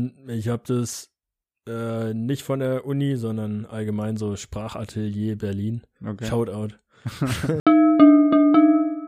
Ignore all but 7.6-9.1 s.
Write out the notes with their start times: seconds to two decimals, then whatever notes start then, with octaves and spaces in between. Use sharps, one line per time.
7.67 D#4
8.00 D4
8.32 D4
8.54 D#4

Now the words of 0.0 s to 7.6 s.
ich habe das äh, nicht von der Uni, sondern allgemein so Sprachatelier Berlin. Okay. Shoutout.